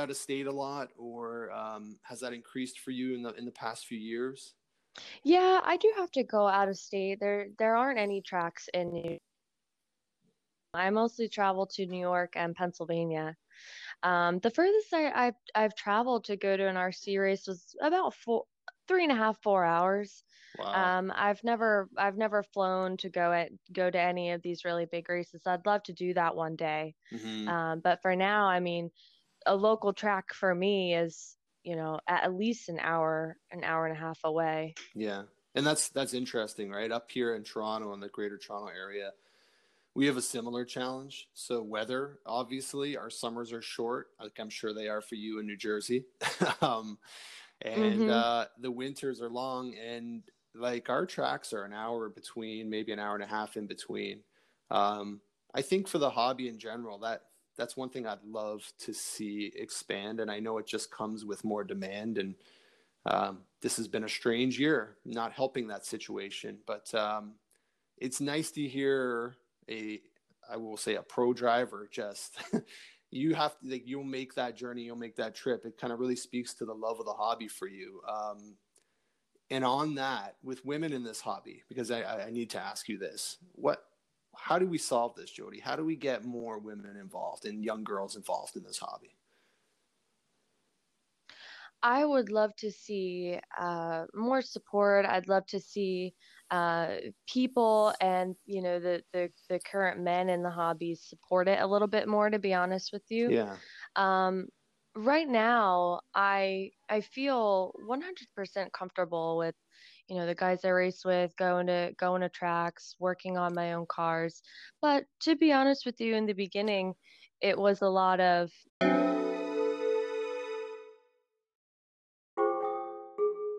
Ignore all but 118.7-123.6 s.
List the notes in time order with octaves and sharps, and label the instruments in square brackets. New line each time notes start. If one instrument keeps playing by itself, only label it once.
[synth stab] F#3 C4 [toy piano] D4 E5 [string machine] A4 B4 D#6
[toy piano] F4 G#4 C5 G5 C#6 D6
C#5 G5 D#6
G#4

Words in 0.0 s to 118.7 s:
out of state a lot, or um, has that increased for you in the in the past few years? Yeah, I do have to go out of state. There, there aren't any tracks in New. I mostly travel to New York and Pennsylvania. Um, the furthest I, I've I've traveled to go to an RC race was about four, three and a half, four hours. Wow. Um, I've never I've never flown to go at go to any of these really big races. I'd love to do that one day. Mm-hmm. Um, but for now, I mean, a local track for me is you know at least an hour, an hour and a half away. Yeah, and that's that's interesting, right? Up here in Toronto, in the Greater Toronto area, we have a similar challenge. So weather, obviously, our summers are short, like I'm sure they are for you in New Jersey. um, and mm-hmm. uh, the winters are long, and like our tracks are an hour between, maybe an hour and a half in between. Um, I think for the hobby in general, that that's one thing I'd love to see expand, and I know it just comes with more demand. And um, this has been a strange year, not helping that situation, but um, it's nice to hear a I will say a pro driver just you have to like you'll make that journey you'll make that trip. It kind of really speaks to the love of the hobby for you. Um, and on that with women in this hobby because I, I need to ask you this. What how do we solve this jodi? How do we get more women involved and young girls involved in this hobby I would love to see uh, more support. I'd love to see uh, people and you know the, the the current men in the hobby support it a little bit more. To be honest with you, yeah. Um, right now, I I feel 100% comfortable with you know the guys I race with, going to going to tracks, working on my own cars. But to be honest with you, in the beginning, it was a lot of